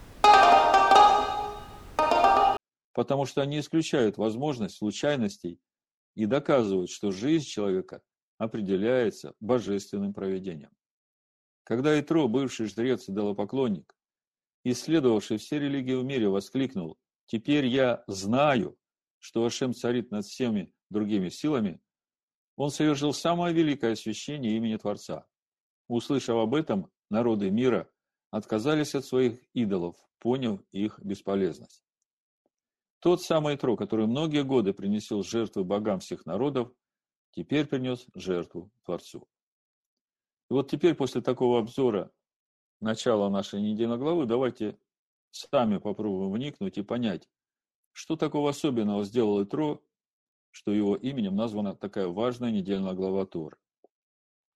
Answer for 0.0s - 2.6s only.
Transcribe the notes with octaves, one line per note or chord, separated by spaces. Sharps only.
G#4
G4
F4
D#4
G4
G4
G#4
D#4
F4
G4
G#4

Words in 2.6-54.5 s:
потому что они исключают возможность случайностей и доказывают, что жизнь человека определяется божественным проведением. Когда Итро, бывший жрец и идолопоклонник, исследовавший все религии в мире, воскликнул «Теперь я знаю, что Ашем царит над всеми другими силами», он совершил самое великое освящение имени Творца. Услышав об этом, народы мира отказались от своих идолов, поняв их бесполезность. Тот самый Тро, который многие годы принесил жертвы богам всех народов, теперь принес жертву Творцу. И вот теперь, после такого обзора начала нашей недельной главы, давайте сами попробуем вникнуть и понять, что такого особенного сделал Итро что его именем названа такая важная недельная глава Тор.